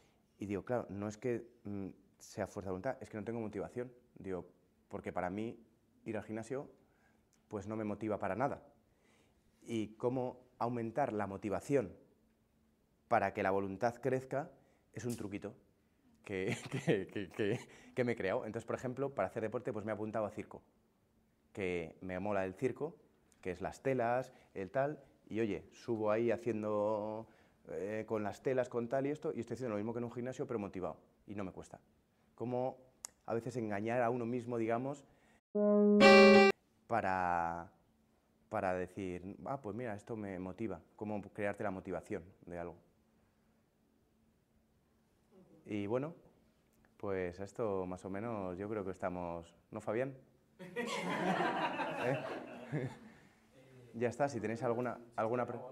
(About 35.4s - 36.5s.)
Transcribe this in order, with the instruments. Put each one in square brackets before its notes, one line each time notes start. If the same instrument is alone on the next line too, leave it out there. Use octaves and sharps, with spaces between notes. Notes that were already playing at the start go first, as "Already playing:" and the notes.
[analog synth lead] G#3
[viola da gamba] G4 [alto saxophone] C#5